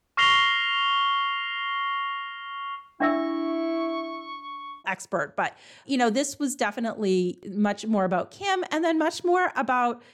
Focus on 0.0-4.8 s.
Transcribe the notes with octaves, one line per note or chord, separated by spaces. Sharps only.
C#6 F6 A#6 C7 F7 G7
D4 E4 E5 C#6 E6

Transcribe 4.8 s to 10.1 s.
expert, but you know, this was definitely much more about Kim and then much more about